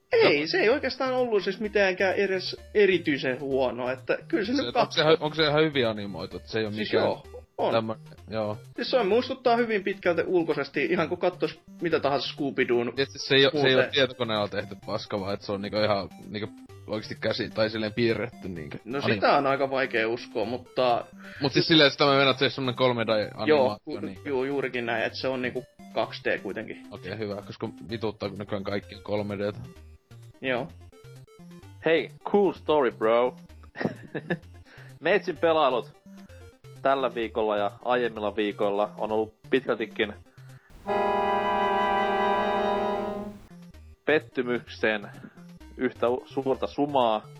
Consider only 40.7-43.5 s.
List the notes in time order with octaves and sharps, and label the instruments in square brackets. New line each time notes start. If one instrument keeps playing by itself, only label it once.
[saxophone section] A#2 G3 G#3 [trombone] G4 [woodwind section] F5 G#5 B5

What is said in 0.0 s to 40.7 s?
Ei, se ei oikeastaan ollut siis mitenkään edes erityisen huono, että kyllä se, Se, nyt onko, se, ihan- onko se ihan hyvin animoitu, että se ei oo Siis mikään... joo, on. Tämmö, joo. Siis se muistuttaa hyvin pitkälti ulkoisesti, ihan kun katsois mitä tahansa Scooby-Doon. Tietysti se ei, se ei Muuten. tietokoneella tehty paska, vaan että se on niinku ihan niinku oikeesti käsi tai silleen piirretty niinkö. No sitä on aika vaikea uskoa, mutta Mut siis silleen, että sitä mä mennään, että se on semmonen 3D-animaatio. joo, niin. ku, juu, juurikin näin, että se on niinku 2D kuitenkin. Okei, okay, hyvä, koska vituttaa, kun nykyään kaikki on 3D. Joo. Hei, cool story bro. Meitsin pelailut tällä viikolla ja aiemmilla viikoilla on ollut pitkältikin